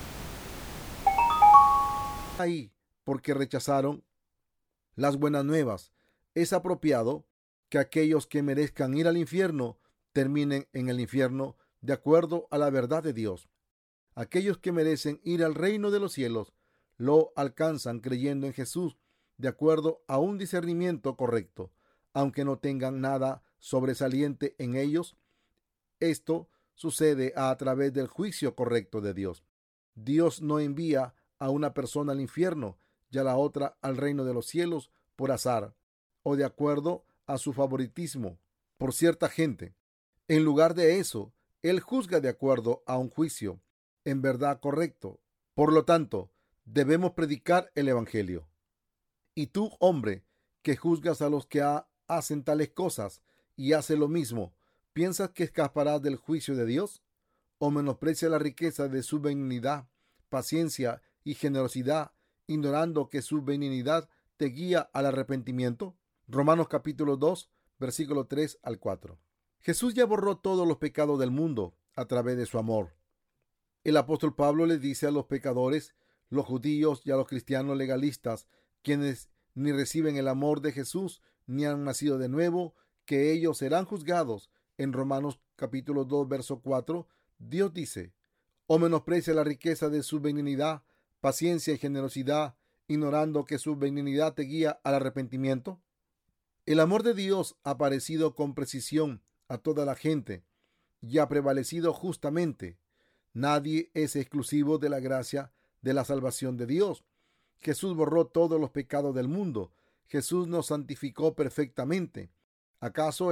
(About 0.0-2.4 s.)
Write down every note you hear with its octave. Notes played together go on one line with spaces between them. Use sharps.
G5
A#5
D#6
G#5
C#6